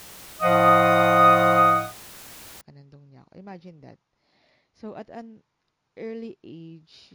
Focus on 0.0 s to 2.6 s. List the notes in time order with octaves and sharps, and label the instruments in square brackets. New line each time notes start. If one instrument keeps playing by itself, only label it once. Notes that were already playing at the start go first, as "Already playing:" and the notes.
[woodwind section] A2 F3 D#5 F5 F#5 D#6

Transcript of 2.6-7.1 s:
kinandong niya ako. Imagine that. So, at an early age,